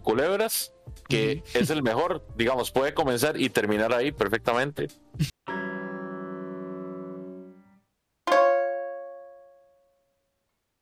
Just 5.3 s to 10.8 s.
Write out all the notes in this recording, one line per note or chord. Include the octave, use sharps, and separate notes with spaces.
F#2 E3 G3 A#5 G#6
F4 C#5